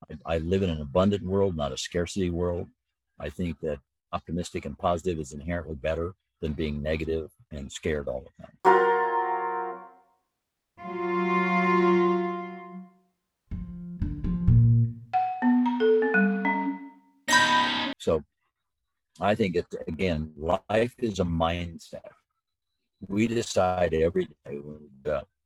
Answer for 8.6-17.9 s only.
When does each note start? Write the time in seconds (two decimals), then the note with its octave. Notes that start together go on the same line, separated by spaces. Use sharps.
8.65 F#3 C4 F4 A#4
10.84 F#3 F4
13.51 F3
14.02 D3
14.24 F3
14.48 A#2
15.14 F#5
15.42 B3
15.66 A#5
15.80 A4
16.02 C4
16.14 G3
16.45 C#4
17.28 C#4 D#4 B5 G6 A#6